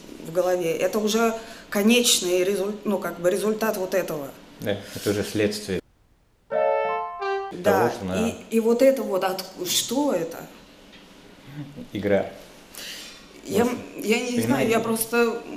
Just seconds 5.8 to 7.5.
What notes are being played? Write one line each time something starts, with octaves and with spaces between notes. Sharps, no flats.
A4 C#5 D#5 F5
F5 C6
G4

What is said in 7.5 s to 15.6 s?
да, того, что она... И, и вот это вот, от, что это? Игра. Я, я не Понимаете? знаю, я просто,